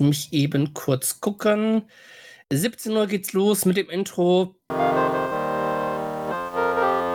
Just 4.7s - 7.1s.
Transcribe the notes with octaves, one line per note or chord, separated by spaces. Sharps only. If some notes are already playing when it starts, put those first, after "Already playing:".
Already playing: F2 C3 D#3
F5
C5
C5
D#2 D#3 G3
F2 F3 C5
A#4
A#4
G4